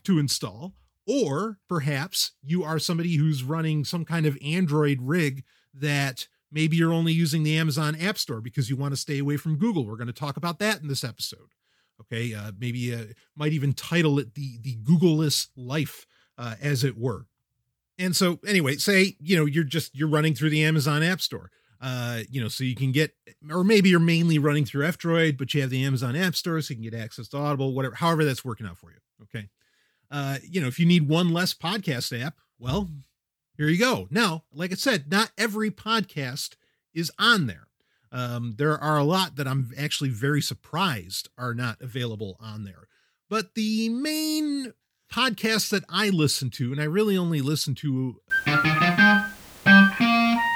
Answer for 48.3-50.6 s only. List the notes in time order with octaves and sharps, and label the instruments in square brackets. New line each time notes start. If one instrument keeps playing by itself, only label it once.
[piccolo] G6
[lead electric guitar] D3
[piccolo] F6
[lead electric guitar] D#3
[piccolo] D#6
[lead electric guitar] F3
[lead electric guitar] G#3 [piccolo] G6
[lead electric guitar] G3 [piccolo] G6
[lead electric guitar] A#3
[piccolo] A#5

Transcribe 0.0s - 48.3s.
to install, or perhaps you are somebody who's running some kind of Android rig that maybe you're only using the Amazon App Store because you want to stay away from Google. We're going to talk about that in this episode. Okay, uh, maybe uh, might even title it the the Googleless life, uh, as it were. And so, anyway, say you know you're just you're running through the Amazon App Store, uh, you know, so you can get, or maybe you're mainly running through F-Droid, but you have the Amazon App Store, so you can get access to Audible, whatever, however that's working out for you. Okay, uh, you know, if you need one less podcast app, well, here you go. Now, like I said, not every podcast is on there. Um, there are a lot that I'm actually very surprised are not available on there. But the main podcasts that I listen to, and I really only listen to